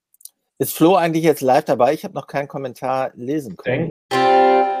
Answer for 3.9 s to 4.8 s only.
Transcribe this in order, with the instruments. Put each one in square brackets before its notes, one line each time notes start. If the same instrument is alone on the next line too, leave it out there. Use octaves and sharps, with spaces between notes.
[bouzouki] G3 C4 F4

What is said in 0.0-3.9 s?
Ist Flo eigentlich jetzt live dabei? Ich habe noch keinen Kommentar lesen können.